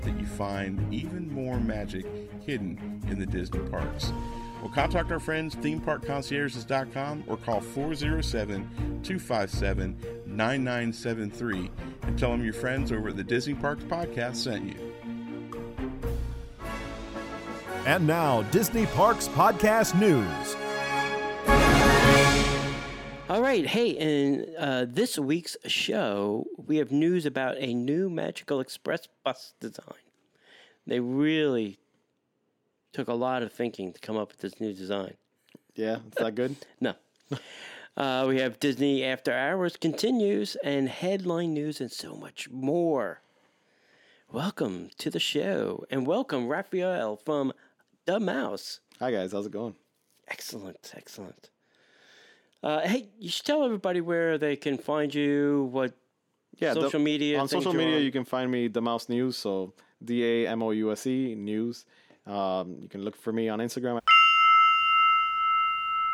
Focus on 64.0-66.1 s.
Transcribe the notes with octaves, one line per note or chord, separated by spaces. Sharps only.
E6 C7 F7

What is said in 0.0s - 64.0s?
that you find even more magic hidden in the Disney parks. Well, contact our friends, themeparkconcierges.com, or call 407 257 9973 and tell them your friends over at the Disney Parks Podcast sent you. And now, Disney Parks Podcast News. All right. Hey, in uh, this week's show, we have news about a new Magical Express bus design. They really took a lot of thinking to come up with this new design. Yeah, is that good? No. Uh, we have Disney After Hours continues and headline news and so much more. Welcome to the show and welcome Raphael from The Mouse. Hi guys, how's it going? Excellent, excellent. Uh, hey, you should tell everybody where they can find you, what Yeah, social the- media. On social media, you can find me the Mouse News. So D A M O U S E News. Um, you can look for me on Instagram.